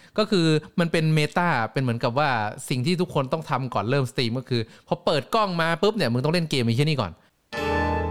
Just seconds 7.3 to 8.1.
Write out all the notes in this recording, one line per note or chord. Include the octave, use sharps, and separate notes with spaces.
E2 A#2 D3 G#3 A5